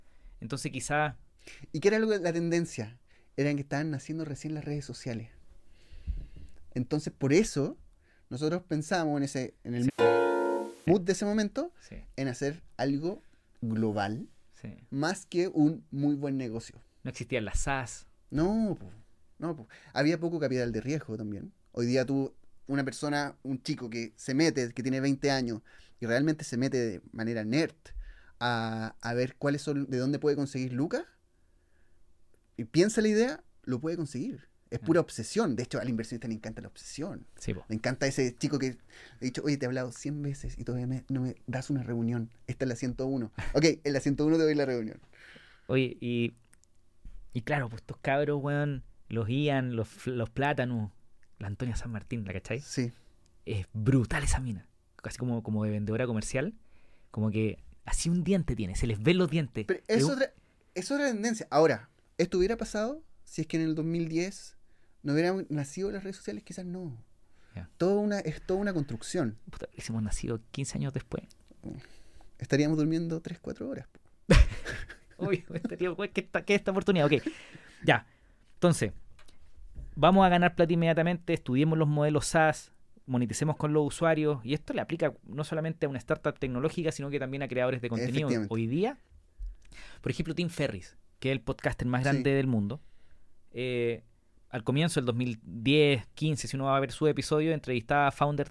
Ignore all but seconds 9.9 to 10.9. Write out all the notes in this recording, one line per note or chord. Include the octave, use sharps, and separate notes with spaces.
A3 C#4 F4 A#4 B4